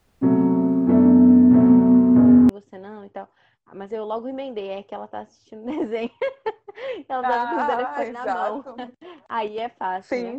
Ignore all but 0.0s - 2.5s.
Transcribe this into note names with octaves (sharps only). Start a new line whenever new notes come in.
C2 B2 F#3 A3 C4
F#2 E3 A3 B3 D4
C2 B2 F#3 A3 C4
F#1 E2 B2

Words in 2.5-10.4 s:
você não e tal. Mas eu logo emendei, é que ela tá assistindo desenho. ela tá com o telefone na mão. Aí é fácil, né? Sim.